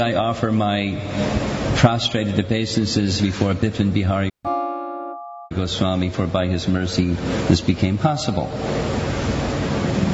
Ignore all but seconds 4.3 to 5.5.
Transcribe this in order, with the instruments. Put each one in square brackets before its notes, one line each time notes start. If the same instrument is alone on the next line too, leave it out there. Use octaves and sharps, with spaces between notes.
[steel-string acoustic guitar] C#4 D4 F4 [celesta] F5 G#5 D6